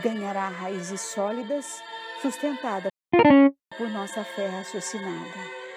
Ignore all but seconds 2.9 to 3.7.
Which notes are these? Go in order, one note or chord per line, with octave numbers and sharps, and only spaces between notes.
F4
A#4
D4
C#4